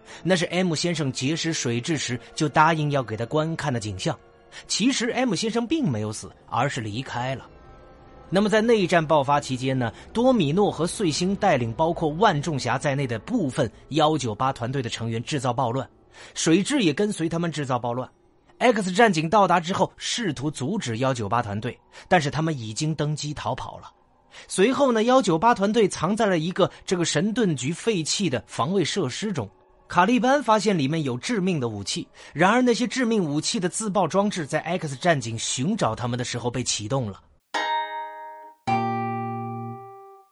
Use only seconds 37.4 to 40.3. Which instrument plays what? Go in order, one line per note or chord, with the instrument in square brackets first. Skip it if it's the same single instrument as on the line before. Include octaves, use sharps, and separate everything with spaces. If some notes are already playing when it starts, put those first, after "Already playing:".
[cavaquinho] D#4 G#4 A#5
[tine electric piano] A#2 [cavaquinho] G4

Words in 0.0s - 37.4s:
那是 M 先生结识水蛭时就答应要给他观看的景象。其实，M 先生并没有死，而是离开了。那么，在内战爆发期间呢？多米诺和碎星带领包括万众侠在内的部分幺九八团队的成员制造暴乱，水蛭也跟随他们制造暴乱。X 战警到达之后，试图阻止幺九八团队，但是他们已经登机逃跑了。随后呢？幺九八团队藏在了一个这个神盾局废弃的防卫设施中。卡利班发现里面有致命的武器，然而那些致命武器的自爆装置在 X 战警寻找他们的时候被启动了。